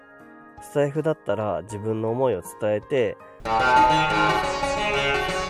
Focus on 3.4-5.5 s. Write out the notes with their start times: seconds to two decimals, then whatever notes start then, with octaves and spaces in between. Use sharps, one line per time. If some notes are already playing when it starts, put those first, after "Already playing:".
3.45 A2
3.59 B2
3.76 D#4
3.90 D#3
4.10 G#2
4.29 F#4
4.43 C#4
4.63 C#4
4.77 G#3
4.94 C#3
5.14 F#4
5.28 F#3